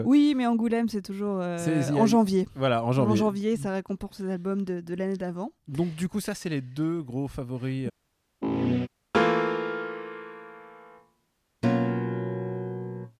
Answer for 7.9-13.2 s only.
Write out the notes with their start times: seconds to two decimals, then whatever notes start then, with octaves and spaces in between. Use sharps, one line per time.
8.42 A1 F#2 B2 B3
9.15 E3 A3 A#3 F4
11.63 B2 F#3 A#3 C#4 F4